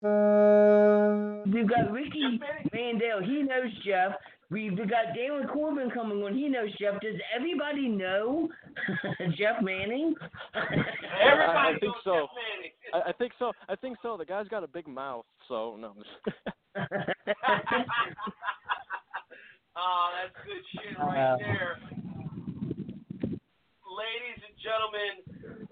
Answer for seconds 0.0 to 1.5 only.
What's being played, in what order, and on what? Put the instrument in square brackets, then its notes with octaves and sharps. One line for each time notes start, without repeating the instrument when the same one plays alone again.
[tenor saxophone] G#3